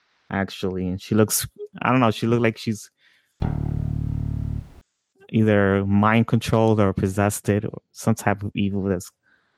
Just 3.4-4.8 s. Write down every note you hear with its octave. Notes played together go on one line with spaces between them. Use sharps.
D1